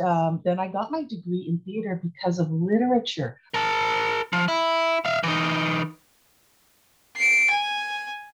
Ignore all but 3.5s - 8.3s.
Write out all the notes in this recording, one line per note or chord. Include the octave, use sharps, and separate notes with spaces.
A#4 A5
F3
E4
E5 F5
E3 D#4
C7 D7
G#5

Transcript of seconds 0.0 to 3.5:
um, then I got my degree in theater because of literature.